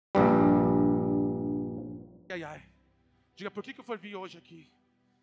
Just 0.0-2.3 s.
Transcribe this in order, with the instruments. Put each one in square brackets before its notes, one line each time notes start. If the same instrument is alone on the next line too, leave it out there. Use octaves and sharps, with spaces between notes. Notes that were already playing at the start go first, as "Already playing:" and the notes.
[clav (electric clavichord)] A#1 G2 G3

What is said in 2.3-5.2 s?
ai, ai. Diga, por que, que eu fui vir hoje aqui?